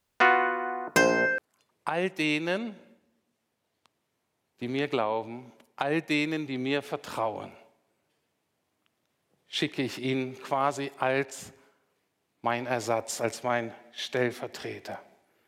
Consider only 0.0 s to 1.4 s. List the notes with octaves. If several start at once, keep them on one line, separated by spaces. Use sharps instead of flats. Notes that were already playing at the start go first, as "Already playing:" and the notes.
B3 F4 F#4
A#1 C5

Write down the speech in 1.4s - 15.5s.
All denen, die mir glauben, all denen, die mir vertrauen schicke ich ihn quasi als mein Ersatz, als mein Stellvertreter.